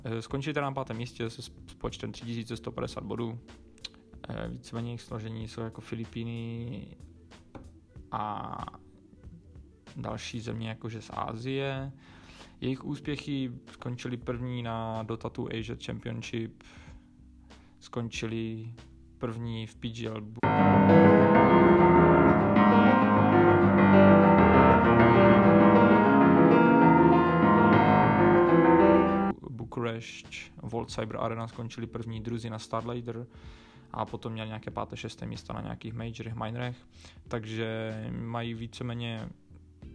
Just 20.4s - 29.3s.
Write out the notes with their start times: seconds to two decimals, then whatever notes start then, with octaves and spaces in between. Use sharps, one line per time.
20.43 G#1
20.59 G2
20.73 G#1
20.89 E3
21.04 G#3
21.19 C3
21.35 C2
21.49 F3
21.65 E1
21.80 E2
21.96 E1
22.10 C#3
22.26 G#2
22.41 G3
22.56 G#2
22.72 A#3
22.86 C4
23.02 G#2
23.17 G#1
23.32 F3
23.47 G1
23.63 G2
23.78 G1
23.93 G3
24.08 E3
24.23 E2
24.38 E1
24.54 C3
24.69 A#3
24.84 A#2
24.99 C2
25.14 G3
25.30 G#2
25.44 E3
25.60 G#2
25.75 A#3
25.90 G#3
26.06 C#3
26.21 F2
26.36 E3
26.51 A#3
26.66 C#3
26.81 E2
26.97 F3
27.12 F4
27.27 E3
27.42 G#2
27.58 A#3
27.73 G#1
27.88 G#2
28.03 G#1
28.19 F3
28.33 C4
28.49 E3
28.64 E2
28.80 G3
28.94 G3